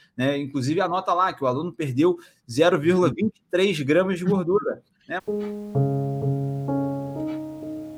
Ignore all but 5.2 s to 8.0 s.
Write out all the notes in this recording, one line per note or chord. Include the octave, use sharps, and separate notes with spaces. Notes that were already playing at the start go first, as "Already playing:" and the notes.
G#3
C#3
C#3
C#4
D#4
D#4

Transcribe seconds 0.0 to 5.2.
Né? Inclusive, anota lá que o aluno perdeu 0,23 gramas de gordura né?